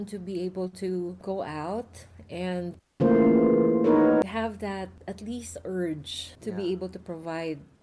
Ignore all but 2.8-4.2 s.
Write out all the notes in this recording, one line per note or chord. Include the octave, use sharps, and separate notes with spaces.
C#3 E3 A3 A#3 F4 C5
B3 D#4 A#4 B4 C#5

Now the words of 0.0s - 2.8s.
to be able to go out and